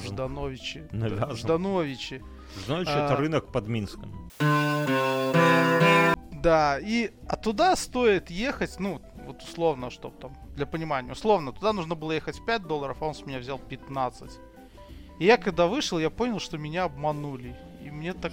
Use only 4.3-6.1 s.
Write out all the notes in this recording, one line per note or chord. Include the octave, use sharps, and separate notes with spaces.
D3
C3
C3 E3
E3 G3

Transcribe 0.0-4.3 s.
Ждановичи. Да. Ждановичи. Знаешь, а- это рынок под Минском.